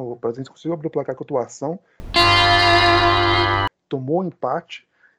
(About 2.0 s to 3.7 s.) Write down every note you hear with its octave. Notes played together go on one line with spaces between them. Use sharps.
G2 F4 B5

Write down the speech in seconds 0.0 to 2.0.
o Brasileiro conseguiu abrir o placar com a atuação,